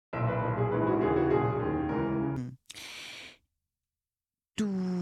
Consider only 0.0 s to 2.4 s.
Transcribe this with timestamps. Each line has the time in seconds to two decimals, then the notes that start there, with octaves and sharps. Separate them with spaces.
0.13 B1 A#2 E5
0.28 B4
0.42 B1 A#2
0.57 G#4
0.72 A#1 G#2 E3 B4
0.87 F#4
1.01 D#2 C#3 E3 G#4
1.16 F#4
1.30 B1 A#2 G#4
1.60 D#2 D#3
1.89 C#2 C#3 E3 A#4
2.20 C#3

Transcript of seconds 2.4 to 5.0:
Mm. Du